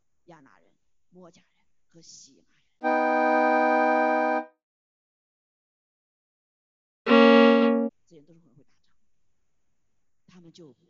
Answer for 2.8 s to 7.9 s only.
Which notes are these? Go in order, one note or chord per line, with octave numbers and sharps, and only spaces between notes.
B3 D#4 G5
A#3 C#4